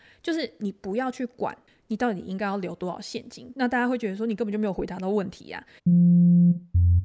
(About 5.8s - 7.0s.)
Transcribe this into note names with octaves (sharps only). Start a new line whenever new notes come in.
F3
F2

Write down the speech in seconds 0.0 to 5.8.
就是你不要去管。你到底应该要留多少现金？那大家会觉得说你根本就没有回答到问题呀。